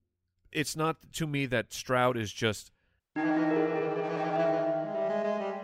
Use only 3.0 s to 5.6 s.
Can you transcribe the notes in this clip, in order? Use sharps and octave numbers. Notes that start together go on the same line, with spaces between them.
D#3 D#4
E3
D#3
E3 E4
D#3
E3 A#4
G#4
D#3
E3
D#3 G#4
E3
D#3
E3 G#4
D#3
E3
D#3 G5
E3
D#3
E3 E5
D#3
E3
D#3
G#3
G3 E5
G#3
G#3
G3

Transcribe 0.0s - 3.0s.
it's not to me that Stroud is just